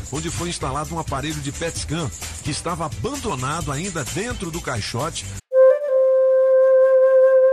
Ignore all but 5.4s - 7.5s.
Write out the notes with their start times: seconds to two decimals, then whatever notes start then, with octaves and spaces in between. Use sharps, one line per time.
5.52 C5
5.70 D5
5.82 D5
5.88 C5